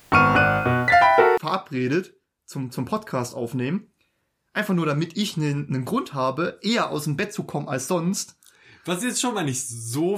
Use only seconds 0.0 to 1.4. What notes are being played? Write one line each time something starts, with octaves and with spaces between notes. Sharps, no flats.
G#1 B3 C#6 F6 D#7
G#1 D5 F#6 D#7
B2
F5 A6 B6
E5 G5 B5
F#4 A4 A#4